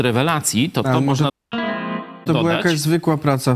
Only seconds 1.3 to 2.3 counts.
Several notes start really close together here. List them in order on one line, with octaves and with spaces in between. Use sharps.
A#3 E4 G#3 C4 F3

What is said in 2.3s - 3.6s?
to dodać... była jakaś zwykła praca